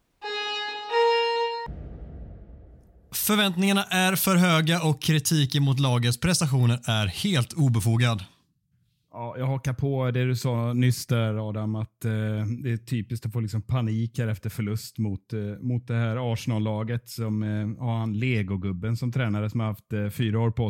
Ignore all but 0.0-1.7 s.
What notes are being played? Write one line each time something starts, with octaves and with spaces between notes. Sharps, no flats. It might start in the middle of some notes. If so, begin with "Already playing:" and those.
G#4
A#4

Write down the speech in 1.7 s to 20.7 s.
Förväntningarna är för höga och kritiken mot lagets prestationer är helt obefogad. Ja, jag hakar på det du sa nyss där Adam, att eh, det är typiskt att få liksom panik här efter förlust mot, eh, mot det här Arsenal-laget som eh, har han legogubben som tränare som har haft eh, fyra år på